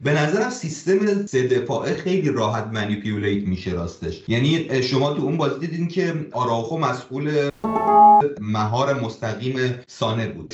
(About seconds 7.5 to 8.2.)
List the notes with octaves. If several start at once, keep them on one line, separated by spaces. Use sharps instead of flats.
A3
A4
G#4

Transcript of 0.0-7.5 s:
به نظرم سیستم سه دفاعه خیلی راحت منیپیولیت میشه راستش. یعنی شما تو اون بازی دیدین که آراخو مسئول